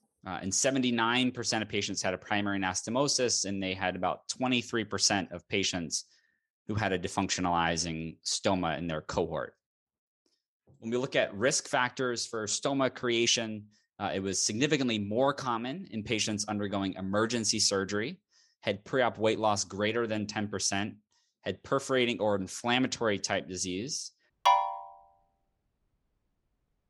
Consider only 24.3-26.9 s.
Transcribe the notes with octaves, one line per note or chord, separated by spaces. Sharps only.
D5 F5 G5 A#5 B5 C#6